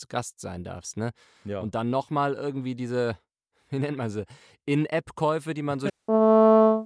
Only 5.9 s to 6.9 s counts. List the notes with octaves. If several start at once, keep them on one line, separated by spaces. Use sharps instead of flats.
A3